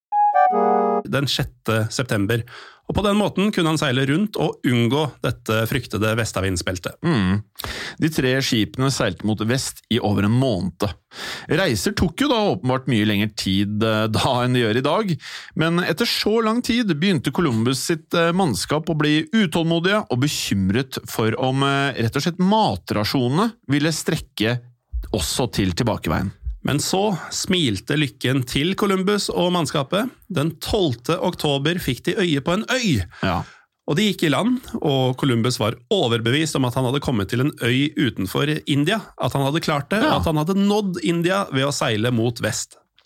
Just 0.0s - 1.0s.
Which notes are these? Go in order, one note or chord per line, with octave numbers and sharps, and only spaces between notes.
G#5
D5 F#5 G5
G3 A#3 G#4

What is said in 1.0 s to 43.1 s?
den 6. september. Og På den måten kunne han seile rundt og unngå dette fryktede vestavindsbeltet. Mm. De tre skipene seilte mot vest i over en måned. Reiser tok jo da åpenbart mye lengre tid eh, da enn de gjør i dag, men etter så lang tid begynte Columbus sitt eh, mannskap å bli utålmodige og bekymret for om rett og slett matrasjonene ville strekke også til tilbakeveien. Men så smilte lykken til Columbus og mannskapet. Den 12. oktober fikk de øye på en øy. Ja. Og De gikk i land, og Columbus var overbevist om at han hadde kommet til en øy utenfor India. At han hadde klart det, ja. at han hadde nådd India ved å seile mot vest.